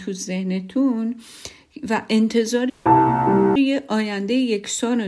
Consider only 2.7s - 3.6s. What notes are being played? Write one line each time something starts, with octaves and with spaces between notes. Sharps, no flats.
C2 A5
A#2
G3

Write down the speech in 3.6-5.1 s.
یه آینده یکسان رو